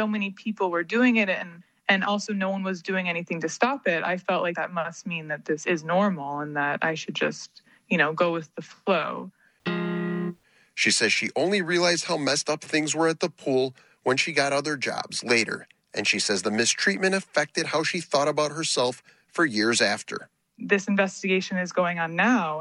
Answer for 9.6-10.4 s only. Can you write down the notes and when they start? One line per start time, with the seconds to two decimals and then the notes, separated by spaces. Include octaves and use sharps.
9.67 F3 G#3